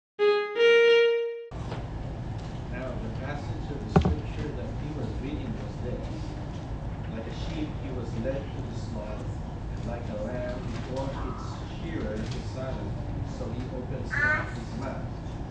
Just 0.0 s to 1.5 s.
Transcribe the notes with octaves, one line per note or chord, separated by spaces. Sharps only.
G#4
A#4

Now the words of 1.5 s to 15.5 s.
Now, the passage of the scripture that he was reading was this Like a sheep, he was led to the slaughter, and like a lamb before its shearer is silent, so he opens not his mouth.